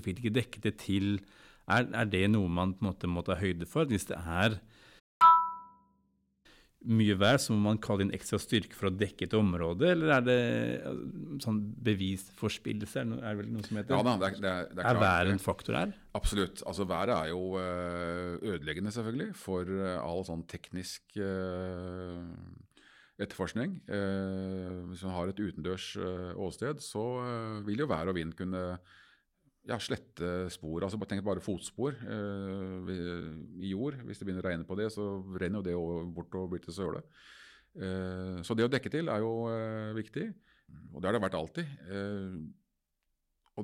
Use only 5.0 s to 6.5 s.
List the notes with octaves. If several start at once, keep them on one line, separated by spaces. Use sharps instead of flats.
B5 E6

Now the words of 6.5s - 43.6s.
mye vær, så må man kalle inn ekstra styrke for å dekke et område, eller er det eh, sånn bevisforspillelse? Er det, vel noe som heter? Ja da, det er, det er, det er er været en faktor her? Absolutt. Altså Været er jo eh, ødeleggende, selvfølgelig, for eh, all sånn teknisk eh, etterforskning. Eh, hvis man har et utendørs eh, åsted, så eh, vil jo vær og vind kunne ja, slette spor. altså Tenk bare fotspor i jord. Hvis det begynner å regne på det, så renner jo det bort og blir til søle. Så det å dekke til er jo viktig, og det har det vært alltid. Og